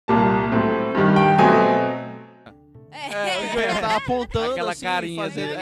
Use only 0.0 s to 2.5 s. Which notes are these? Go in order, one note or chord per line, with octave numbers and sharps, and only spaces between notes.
C2 A#2 G3 A#3 A5
A2 F#3 A3 C4
G2 D#3 G3
G5
B2 F#3 A3 C4 G#5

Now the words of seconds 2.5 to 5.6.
ó. É, o Joel tá apontando Aquela assim, carinha fazendo, dele.